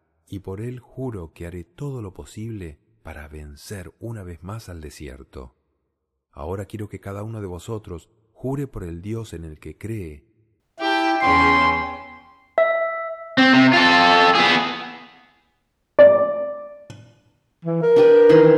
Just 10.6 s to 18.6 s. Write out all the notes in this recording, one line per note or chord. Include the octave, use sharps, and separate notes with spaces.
E4 G4 G5 A5
E2 C#3 G5 C6
E5
C4
C3
F4 A4
B3 G#4
D5
E3
A#4
D4 G4 B4
D#3 E3 C6